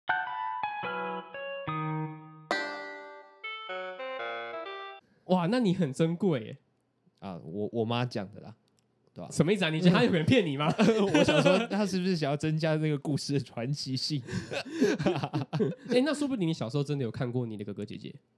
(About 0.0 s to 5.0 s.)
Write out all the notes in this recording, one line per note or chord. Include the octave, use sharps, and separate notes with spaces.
F#5 A5 F#6 G6
A5 B5
G#5
F#3 E4 B4 G#5 F6
C#5
D#3 D#6
D4 G4
A4
F#3
C4
A#2
E4
G4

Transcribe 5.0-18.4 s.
哇，那你很珍贵耶！啊，我我妈讲的啦，对吧？什么意思啊？你觉得 他有人骗你吗？我想说，他是不是想要增加那个故事的传奇性？哎，那说不定你小时候真的有看过你的哥哥姐姐。